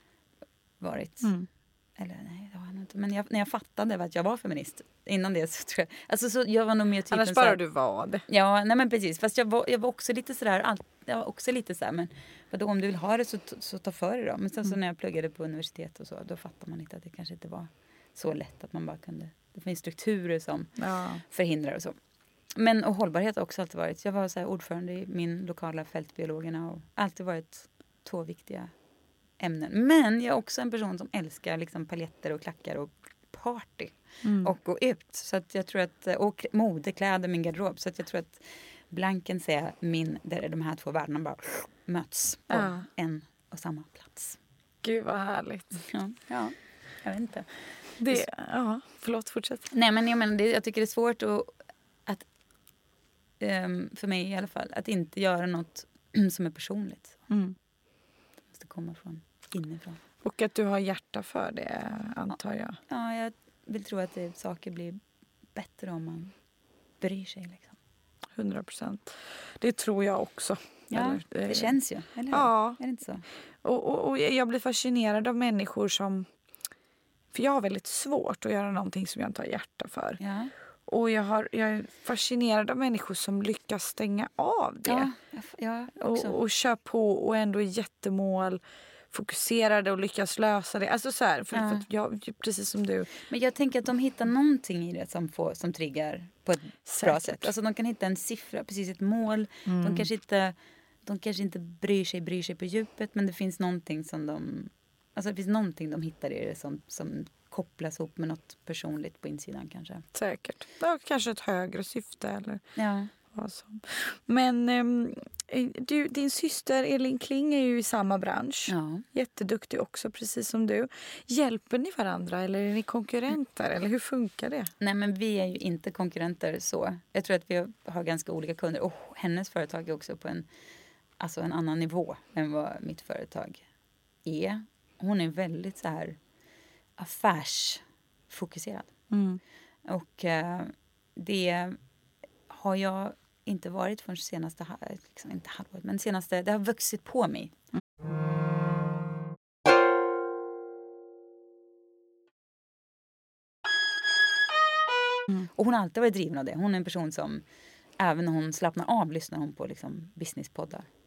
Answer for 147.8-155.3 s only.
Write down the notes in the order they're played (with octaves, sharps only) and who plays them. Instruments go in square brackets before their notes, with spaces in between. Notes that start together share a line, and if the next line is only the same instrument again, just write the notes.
[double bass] D#3 F3
[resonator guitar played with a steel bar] F4 A#4 C5 C#5 F#5 G5
[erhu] G#6
G#6
D#5
B4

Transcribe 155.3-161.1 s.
Och hon har alltid varit driven av det. Hon är en person som, även när hon slappnar av, lyssnar hon på liksom, businesspoddar